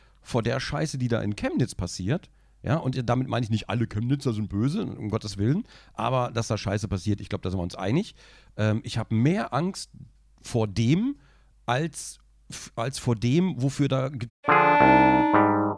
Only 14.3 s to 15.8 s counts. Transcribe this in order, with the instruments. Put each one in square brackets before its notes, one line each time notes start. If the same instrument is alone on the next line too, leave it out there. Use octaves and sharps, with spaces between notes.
[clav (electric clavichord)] D3 F3 G#4 [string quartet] D4
[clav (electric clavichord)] C2 [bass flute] D#4
[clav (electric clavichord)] G#2 G3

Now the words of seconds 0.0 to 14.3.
vor der Scheiße, die da in Chemnitz passiert, ja, und damit meine ich nicht, alle Chemnitzer sind böse, um Gottes Willen, aber dass da Scheiße passiert, ich glaube, da sind wir uns einig. Ähm, ich habe mehr Angst vor dem, als, als vor dem, wofür da